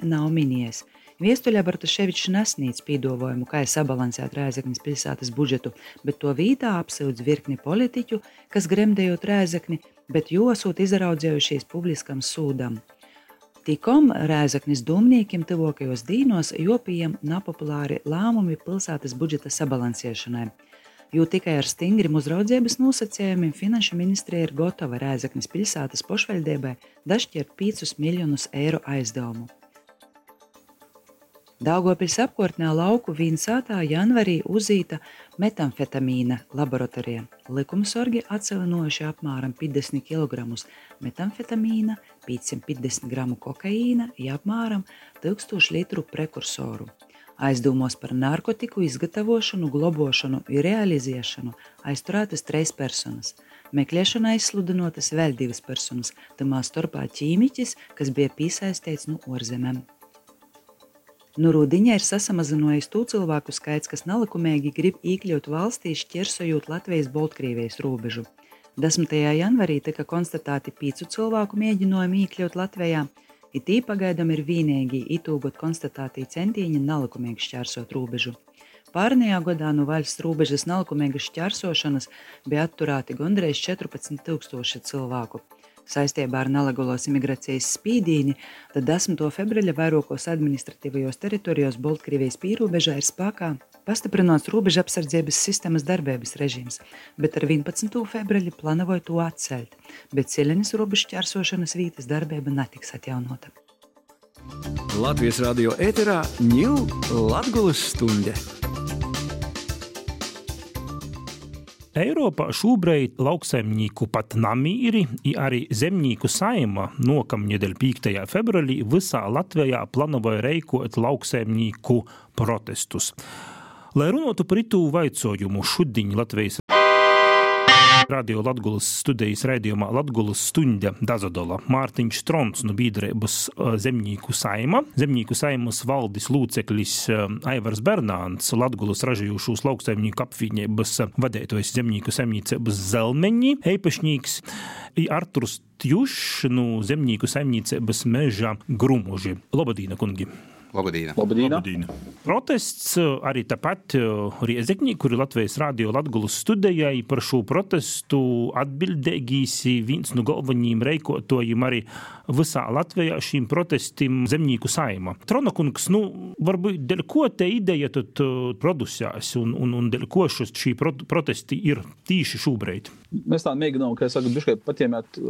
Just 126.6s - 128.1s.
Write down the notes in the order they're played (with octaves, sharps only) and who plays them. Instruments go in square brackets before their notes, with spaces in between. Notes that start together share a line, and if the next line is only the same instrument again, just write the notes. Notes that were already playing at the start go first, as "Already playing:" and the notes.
[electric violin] G4 B4 [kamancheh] D#5 C6
[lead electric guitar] C4 G4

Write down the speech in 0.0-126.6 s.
nav minējis. Viestuļā Bartaševičs nesnīdz pīdovojumu, kā sabalansēt Rēzaknis pilsētas budžetu, bet to vītā apsūdz virkni politiķu, kas gremdējot Rēzakni, bet josot izraudzējušies publiskam sūdam. Tikom Rēzaknis domniekiem tuvākajos dīnos jopījiem nepopulāri lēmumi pilsētas budžeta sabalansēšanai. Jo tikai ar stingriem uzraudzības nosacījumiem Finanšu ministrija ir gatava Rēzaknis pilsētas pašvaldībai dažķirt 5 miljonus eiro aizdevumu. Daugopils apkārtnē lauku vīnsātā janvarī uzīta metamfetamīna laboratorija. Likumsorgi atcelinoši apmēram 50 kg metamfetamīna, 550 g kokaīna, ja apmēram 1000 litru prekursoru. Aizdomos par narkotiku izgatavošanu, globošanu un realizēšanu aizturētas trīs personas. Meklēšanā izsludinotas vēl divas personas, tamā starpā ķīmiķis, kas bija piesaistīts no ārzemēm. Nu, rudiņā ir sasamazinājis to cilvēku skaits, kas nelikumīgi grib iekļūt valstī, šķērsojot Latvijas-Baltkrievijas robežu. 10. janvarī tika konstatēti pīcu cilvēku mēģinājumi iekļūt Latvijā, it īpaši pagaidām ir vienīgi itūgot konstatēti centieni nelikumīgi šķērsot robežu. Pārnējā gadā no valsts robežas nelikumīgas šķērsošanas bija atturēti gandrīz 14,000 cilvēku. Saistībā ar nelegālos imigrācijas spīdīni, tad 10. februāra vairākos administratīvajos teritorijos Baltkrievijas pīrobežā ir spēkā pastiprināts robeža apsardzības sistēmas darbības režīms, bet ar 11. februāri plānoja to atcelt, bet ceļenes robežu ķērsošanas vietas darbība netiks atjaunota. Latvijas radio ēterā ņūl Latgulas stunde! Eiropā šobrīd lauksaimnieku pat namīri, arī zemnieku saima nokamnedēļ 5. februārī visā Latvijā plānoja reikot lauksaimnieku protestus. Lai runātu par itu vaicojumu, šodien Latvijas